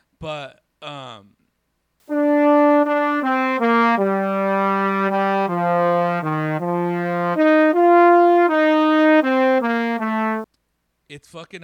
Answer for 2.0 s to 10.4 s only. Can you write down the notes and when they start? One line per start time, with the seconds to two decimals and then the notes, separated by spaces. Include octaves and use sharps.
2.10 D4
2.85 D4
3.23 C4
3.60 A#3
3.98 G3
5.10 G3
5.48 F3
6.23 D#3
6.60 F3
7.36 D#4
7.74 F4
8.48 D#4
9.23 C4
9.61 A#3
9.99 A3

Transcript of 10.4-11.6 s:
it's fucking.